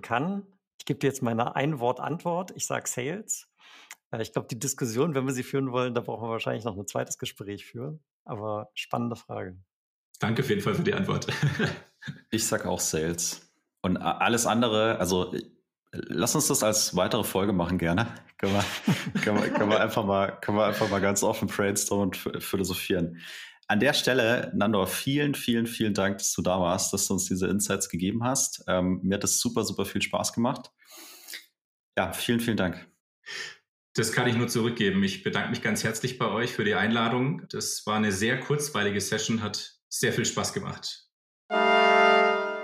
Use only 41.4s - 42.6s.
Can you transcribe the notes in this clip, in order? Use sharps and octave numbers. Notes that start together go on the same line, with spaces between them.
G3 A3 D#4 F5